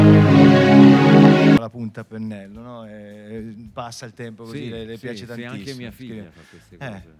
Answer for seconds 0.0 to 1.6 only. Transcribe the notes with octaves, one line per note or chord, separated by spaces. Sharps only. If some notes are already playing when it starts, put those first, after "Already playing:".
Already playing: G#2 D#3 G#3
C#3 G#3 C#4 F#4
D#3 G#3 C#4 F#4